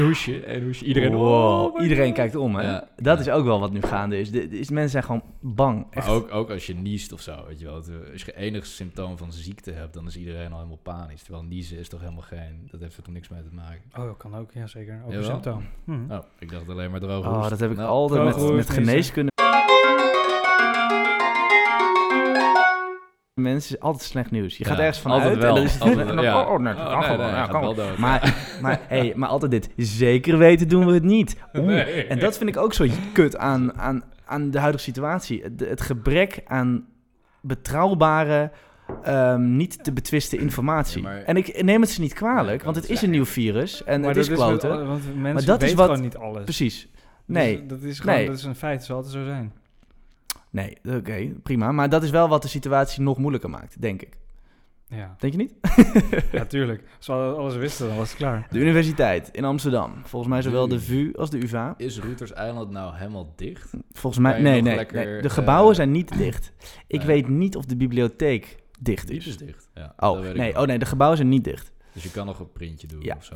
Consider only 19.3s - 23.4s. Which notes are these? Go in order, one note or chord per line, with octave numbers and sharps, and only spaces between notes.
A#3 C#5
G#4
G#4 C5
C#4
F#4 C5
F#4 D#5
C#5
F#4 D#5
F#4 F#5
A#3
A#3
G#4
A#3
F4 A#5
F4
G#4 A#5
A#3
F#4
F#4
C4
F#4
G#5
F#4 A#5
F#4 F#5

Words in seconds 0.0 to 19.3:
hoesje, één hoesje. Iedereen, Wow, oh iedereen kijkt om, hè? Ja. Dat Ja. is ook wel wat nu gaande is. De, de- is mensen zijn gewoon bang. Echt. Maar ook, ook als je niest of zo, weet je wel. Eh, Als je enig symptoom van ziekte hebt, dan is iedereen al helemaal panisch. Terwijl niezen is toch helemaal geen... Dat heeft er toch niks mee te maken. Oh, dat kan ook. Ja, zeker. Ook een symptoom. Hm. Oh, ik dacht alleen maar droge Oh, dat heb ik Nou, altijd met, met geneeskunde